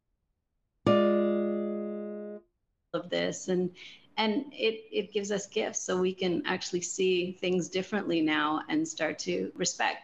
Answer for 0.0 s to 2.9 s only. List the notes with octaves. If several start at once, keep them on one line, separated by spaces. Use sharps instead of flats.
G#3 F4 D5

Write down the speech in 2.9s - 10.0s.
of this and and it it gives us gifts so we can actually see things differently now and start to respect.